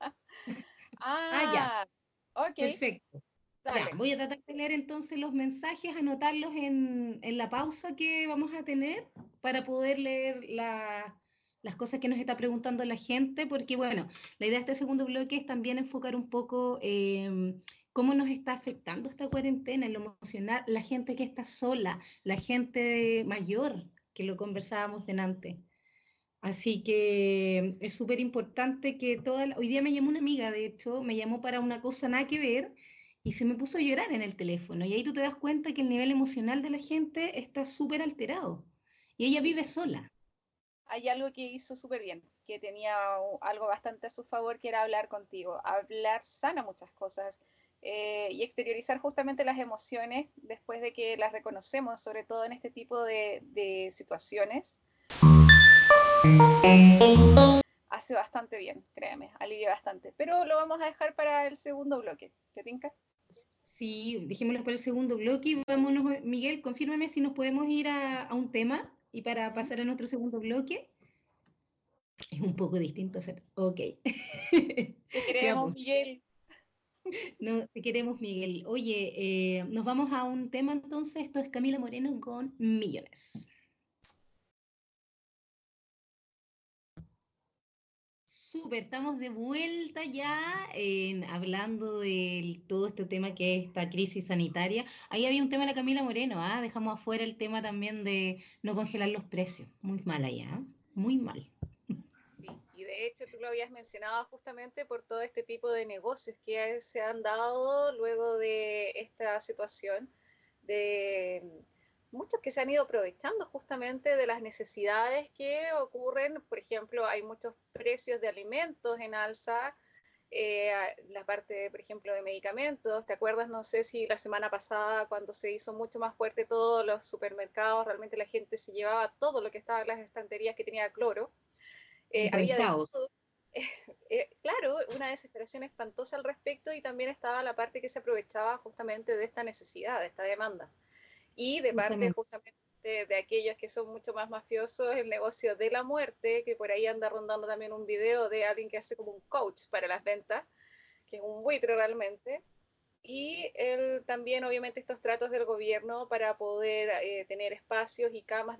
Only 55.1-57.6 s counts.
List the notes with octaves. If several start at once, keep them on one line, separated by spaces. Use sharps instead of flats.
D#2
A6
D5
D#3
A#4
F#3
A#3
E2
C#4